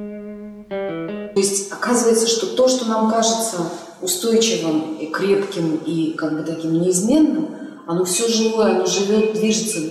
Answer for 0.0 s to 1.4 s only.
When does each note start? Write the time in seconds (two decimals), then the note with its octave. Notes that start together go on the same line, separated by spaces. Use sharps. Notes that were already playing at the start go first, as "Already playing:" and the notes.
Already playing: G#3
0.71 G3
0.89 E3
1.08 G#3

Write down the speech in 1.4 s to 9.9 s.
есть оказывается, что то, что нам кажется устойчивым и крепким и как бы таким неизменным, оно все живое, оно живет, движется,